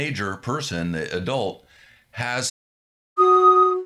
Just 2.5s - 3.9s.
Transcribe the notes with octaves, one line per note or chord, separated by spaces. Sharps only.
F#4 D#6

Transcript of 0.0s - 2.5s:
major person, the adult, has